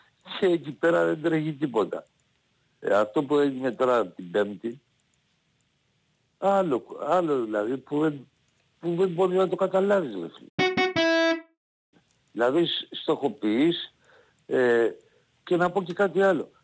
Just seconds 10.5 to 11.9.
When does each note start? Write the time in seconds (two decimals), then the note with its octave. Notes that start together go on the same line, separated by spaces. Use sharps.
10.60 F#4
10.78 F#4
10.96 E4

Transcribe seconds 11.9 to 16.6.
Δηλαδή στοχοποιείς ε, και να πω και κάτι άλλο.